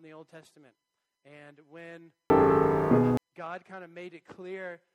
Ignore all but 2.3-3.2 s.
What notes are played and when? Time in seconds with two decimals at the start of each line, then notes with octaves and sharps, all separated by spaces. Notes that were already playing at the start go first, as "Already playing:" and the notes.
Already playing: G#1 F#2 D#3 G4 A4
2.39 G#4
2.50 A4
2.91 B2 G#4